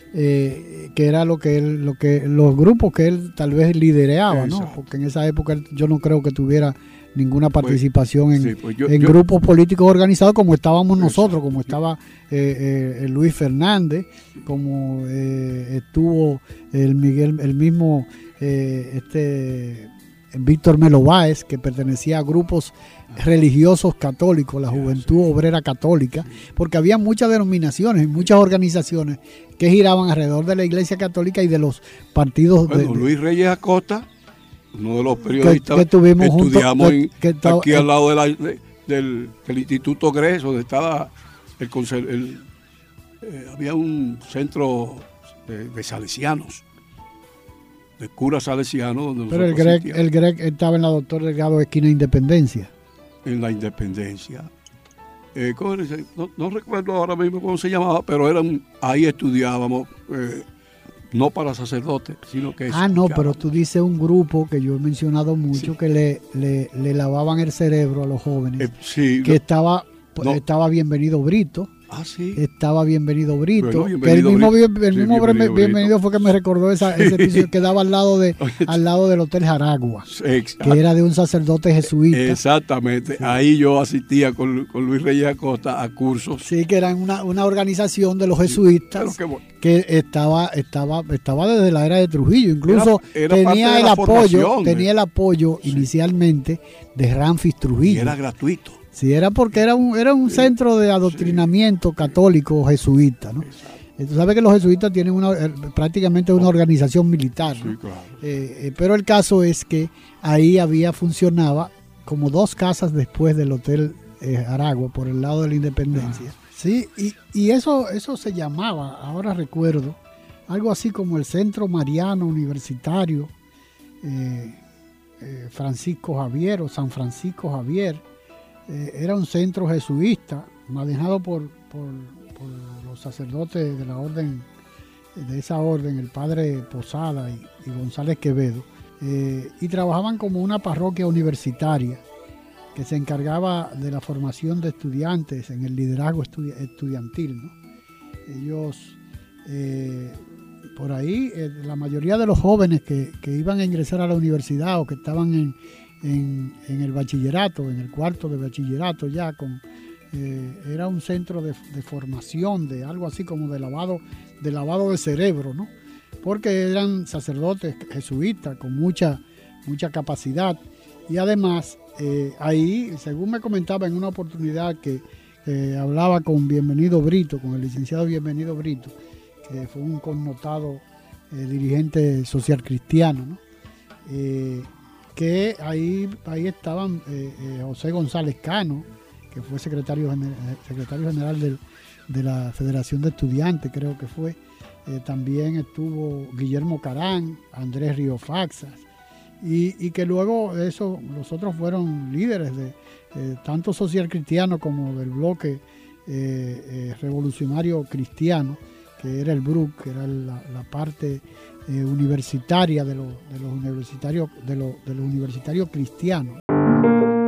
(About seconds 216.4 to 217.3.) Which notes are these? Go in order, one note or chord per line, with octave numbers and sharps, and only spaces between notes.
G1
A#2
A#3
A#3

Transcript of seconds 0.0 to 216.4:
eh, que era lo que él, lo que los grupos que él tal vez lidereaba, ¿no? Porque en esa época yo no creo que tuviera ninguna pues, participación en, pues en grupos políticos organizados como estábamos nosotros, como estaba eh, Luis Fernández, como estuvo el Miguel, el mismo este Víctor Melo Báez, que pertenecía a grupos religiosos católicos, la Juventud Obrera Católica, porque había muchas denominaciones y muchas organizaciones que giraban alrededor de la Iglesia Católica y de los partidos Bueno, de, Luis Reyes Acosta, uno de los periodistas que tuvimos estudiamos en- que aquí al lado de la- de- del, del Instituto Gres, donde estaba el, eh, había un centro de, de salesianos, de curas salesianos, donde Pero el Greg, asistíamos el Greg estaba en la Doctor Delgado esquina Independencia. en la Independencia. Eh, no, no recuerdo ahora mismo cómo se llamaba, pero eran, ahí estudiábamos, eh, no para sacerdotes, sino que... Ah, no, pero tú dices un grupo que yo he mencionado mucho Sí. que le, le, le lavaban el cerebro a los jóvenes. Eh, sí, que estaba, no. estaba Bienvenido Brito. Ah, sí. estaba Bienvenido Brito. Bueno, que el mismo, Brito. Sí, Bienvenido bienvenido, Brito. fue que me recordó esa, ese episodio que daba al lado, de, al lado del Hotel Jaragua, que era de un sacerdote jesuita. Exactamente. Ahí yo asistía con, con Luis Reyes Acosta a cursos. Sí, que eran una, una organización de los jesuitas bueno. que estaba, estaba, estaba desde la era de Trujillo. Incluso Era- tenía el la apoyo, tenía eh. el apoyo inicialmente de Ramfis Y Trujillo. era gratuito. Sí, era porque era un, era un centro de adoctrinamiento católico jesuita, ¿no? Tú sabes que los jesuitas tienen una, eh, prácticamente una organización militar, ¿no? Eh, eh, pero el caso es que ahí había, funcionaba como dos casas después del Hotel eh, Aragua, por el lado de la Independencia. Sí, y, y eso, eso se llamaba, ahora recuerdo, algo así como el Centro Mariano Universitario eh, eh, Francisco Javier o San Francisco Javier. Eh, era un centro jesuita manejado por, por, los sacerdotes de la orden, de esa orden, el padre Posada y, González Quevedo, eh, y trabajaban como una parroquia universitaria que se encargaba de la formación de estudiantes en el liderazgo estudi- estudiantil. ¿no? Ellos, eh, por ahí, la mayoría de los jóvenes que, que iban a ingresar a la universidad o que estaban en, en- el bachillerato, en el cuarto de bachillerato ya, con, eh, era un centro de, formación, de algo así como de lavado, de lavado de cerebro, ¿no? Porque eran sacerdotes jesuitas con mucha, mucha capacidad. Y además, eh, ahí, según me comentaba en una oportunidad que hablaba con Bienvenido Brito, con el licenciado Bienvenido Brito, que fue un connotado eh, dirigente social cristiano, ¿no? Que ahí, ahí estaban eh, eh, José González Cano, que fue secretario, gener- eh, secretario general del- de la Federación de Estudiantes, creo que fue. También estuvo Guillermo Carán, Andrés Río Faxas, y, y que luego eso, los otros fueron líderes de tanto social cristiano como del bloque revolucionario cristiano, que era el BRUC, que era la, parte eh, universitaria de, los- universitarios de, los- universitarios cristianos.